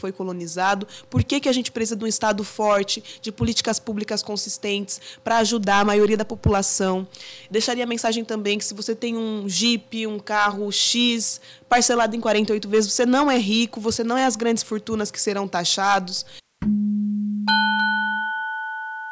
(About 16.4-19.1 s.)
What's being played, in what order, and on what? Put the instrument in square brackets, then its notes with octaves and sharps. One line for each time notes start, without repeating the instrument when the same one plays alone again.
[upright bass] G#3
[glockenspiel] A5 F#6 G7
F#6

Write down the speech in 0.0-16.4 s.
foi colonizado, por que, que a gente precisa de um Estado forte, de políticas públicas consistentes para ajudar a maioria da população. Deixaria a mensagem também que se você tem um Jeep, um carro X, parcelado em 48 vezes, você não é rico, você não é as grandes fortunas que serão taxados.